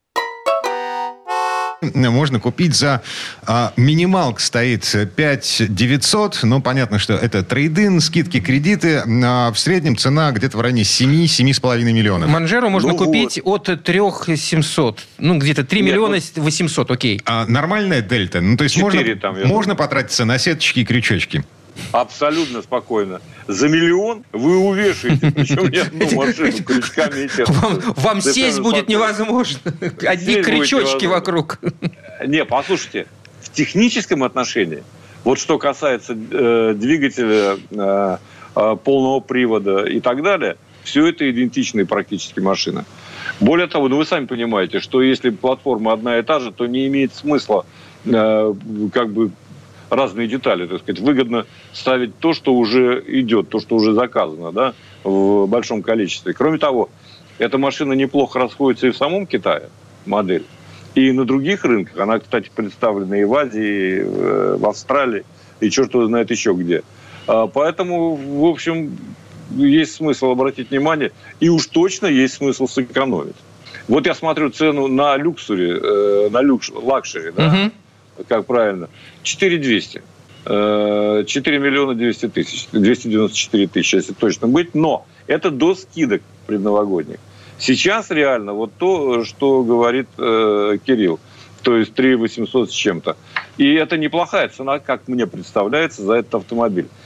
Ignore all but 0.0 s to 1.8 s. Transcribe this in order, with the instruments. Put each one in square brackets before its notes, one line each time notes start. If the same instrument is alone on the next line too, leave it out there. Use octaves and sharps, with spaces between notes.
[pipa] A#4 B5
C#5 E5
[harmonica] B3 G5 A#5 [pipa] G4 B4
[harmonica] F#4 A4 C5